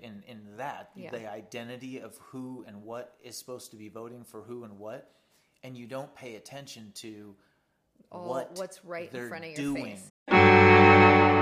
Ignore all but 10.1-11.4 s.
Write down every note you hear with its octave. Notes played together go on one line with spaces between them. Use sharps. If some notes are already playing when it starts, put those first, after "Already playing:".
G2 D3 F#3 G3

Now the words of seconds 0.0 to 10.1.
in in that Yeah. the identity of who and what is supposed to be voting for who and what and you don't pay attention to All- what what's right in front of your doing face.